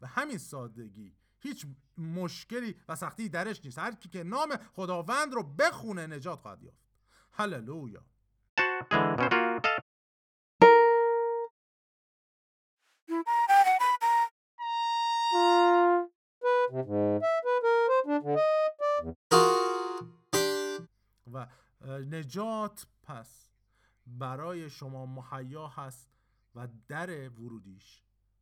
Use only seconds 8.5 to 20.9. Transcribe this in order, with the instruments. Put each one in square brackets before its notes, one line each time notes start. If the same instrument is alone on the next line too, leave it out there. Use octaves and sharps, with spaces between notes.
[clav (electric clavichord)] F#4 C5 F#5 A5
D3 E3 G#3 G#4
B2 C#4 C5
A#3 F4 F#4
A4 D#5 F5 A5
[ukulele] A#4
[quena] E4
A#5
G5
F#5
B5
A#5
[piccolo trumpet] A#5
[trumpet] F4
[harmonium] B4
C3
G#2
E5
B4
A#4
C5
D4
D3
D#5
D5
E2
[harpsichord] F4 F#4 G#4 A#4
D4 G4 C6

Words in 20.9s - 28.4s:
و نجات پس برای شما مهیا هست و در ورودیش